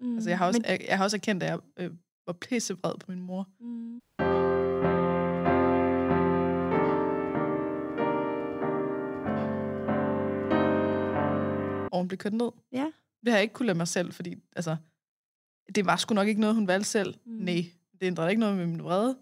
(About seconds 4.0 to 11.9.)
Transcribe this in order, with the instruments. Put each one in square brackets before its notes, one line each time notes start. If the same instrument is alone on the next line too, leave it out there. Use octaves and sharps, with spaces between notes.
[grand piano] F2 C3 F3 C4 G4
F2 C3 F3 C4
F2 C3 F3 C4 F4
F2 C3 F3 C4
C3 D#3 A#3 D4 A4
C3 D#3 A#3 D4
C3 D#3 A#3 D4 A#4
C3 D#3 A#3 D4
G2 D3 A3 C4
G2 D3 A3 C4
G2 D3 A3 C4 D#4
G2 D3 A3 C4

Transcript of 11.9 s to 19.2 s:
og hun blev kørt ned. Ja. Det har jeg ikke kunne lade mig selv, fordi, altså, det var sgu nok ikke noget, hun valgte selv. Mm. Nej, det ændrede ikke noget med min vrede.